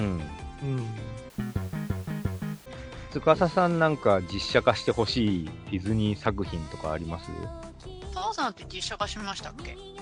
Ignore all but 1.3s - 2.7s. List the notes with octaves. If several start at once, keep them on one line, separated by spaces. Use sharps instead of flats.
B2 G#3
F#2
D#3 G#3
F#2
D#3 G#3
F#2
D#3 G#3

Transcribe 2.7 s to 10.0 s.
司さんなんか実写化してほしいディズニー作品とかあります？ターザンって実写化しましたっけ？